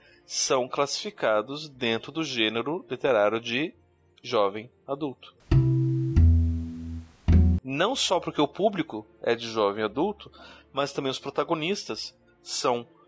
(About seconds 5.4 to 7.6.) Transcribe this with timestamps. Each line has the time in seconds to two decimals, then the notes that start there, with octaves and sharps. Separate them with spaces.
5.51 C3 E4
6.16 E2
7.28 E2 F#3